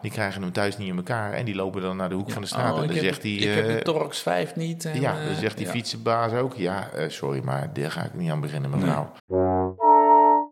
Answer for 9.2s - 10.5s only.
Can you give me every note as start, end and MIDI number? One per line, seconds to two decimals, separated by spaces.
9.31 9.65 42
9.81 10.37 62
9.81 10.37 69
9.81 10.37 76
9.81 10.37 81
9.81 10.37 82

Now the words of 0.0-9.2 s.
Die krijgen hem thuis niet in elkaar en die lopen dan naar de hoek van de straat. Oh, en ik dan heb zegt de- hij. ik heb de eh, Torx 5 niet. En, ja, eh, dan zegt die ja. fietsenbaas ook. Ja, eh, sorry, maar daar ga ik niet aan beginnen, mevrouw.